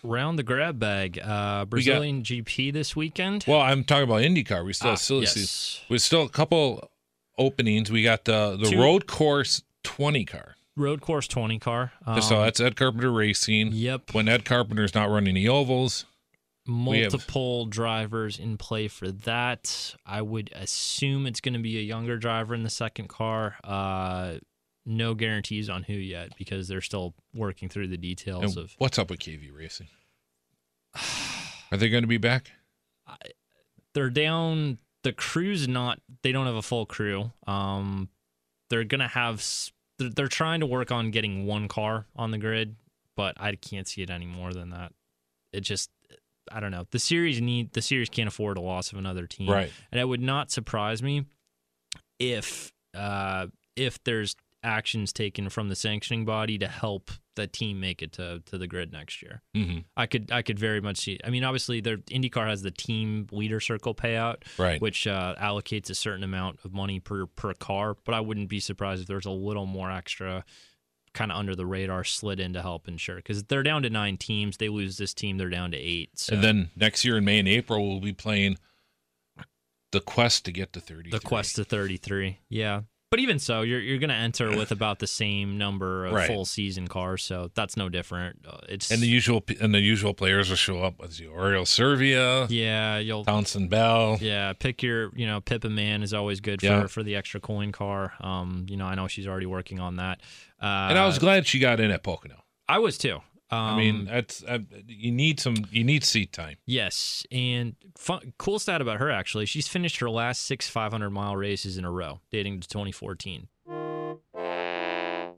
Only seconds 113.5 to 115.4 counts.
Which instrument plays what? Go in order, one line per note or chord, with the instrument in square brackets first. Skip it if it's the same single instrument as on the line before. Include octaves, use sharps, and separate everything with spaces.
[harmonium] D#3 F4
[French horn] F2 [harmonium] A4 C5 E5
[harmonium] E4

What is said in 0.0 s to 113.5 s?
Round the grab bag. Uh, Brazilian GP this weekend. Well, I'm talking about IndyCar. We still Ah, still yes. see we still a couple openings. We got the the Two- road course 20 car. Road course 20 car. Um, so that's Ed Carpenter Racing. Yep. When Ed Carpenter's not running the ovals, we have- multiple drivers in play for that. I would assume it's going to be a younger driver in the second car. Uh, no guarantees on who yet because they're still working through the details and of. what's up with KV Racing? Are they going to be back? They're down. The crew's not. They don't have a full crew. Um, they're gonna have. They're, they're trying to work on getting one car on the grid, but I can't see it any more than that. It just. I don't know. The series need the series can't afford a loss of another team. Right. And it would not surprise me if uh, if there's actions taken from the sanctioning body to help the team make it to, to the grid next year. Mm-hmm. I could I could very much see. I mean, obviously, their IndyCar has the team leader circle payout, Right. which uh, allocates a certain amount of money per per car. But I wouldn't be surprised if there's a little more extra, kind of under the radar, slid in to help ensure because they're down to nine teams. They lose this team, they're down to eight. So And then next year in May and April, we'll be playing the quest to get to 30. the quest to 33 yeah but even so you're you're going to enter with about the same number of Right. full season cars so that's no different Uh, it's And the usual and the usual players will show up as the Oriol Servia, yeah you'll Townsend Bell. yeah pick your you know Pippa Mann is always good for Yeah. for the extra coin car um you know i know she's already working on that uh And I was glad she got in at Pocono. i was too um, I mean, that's uh, you need some you need seat time. Yes, and fun, cool stat about her actually, she's finished her last six 500 mile races in a row, dating to 2014.